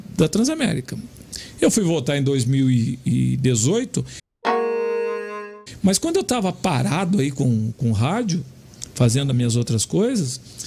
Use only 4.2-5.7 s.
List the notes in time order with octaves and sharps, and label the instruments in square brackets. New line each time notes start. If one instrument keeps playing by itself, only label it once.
[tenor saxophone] G#3 [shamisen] A#3 F#4 [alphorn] A#4